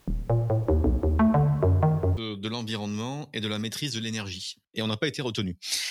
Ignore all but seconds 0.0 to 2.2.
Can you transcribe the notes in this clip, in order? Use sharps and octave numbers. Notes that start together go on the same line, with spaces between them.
D#1
A#2
A2
D#2
B1
D#2
A3
D3
F#2
D#3
F#2